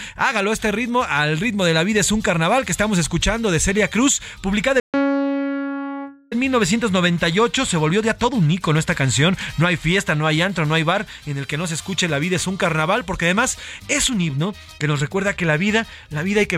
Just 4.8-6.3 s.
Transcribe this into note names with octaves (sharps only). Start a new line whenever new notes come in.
C#4